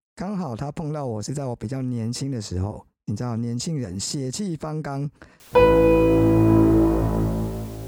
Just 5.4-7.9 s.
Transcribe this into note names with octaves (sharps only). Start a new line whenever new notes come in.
A1 E4 B4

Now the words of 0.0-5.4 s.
刚好他碰到我是在我比较年轻的时候，你知道，年轻人血气方刚，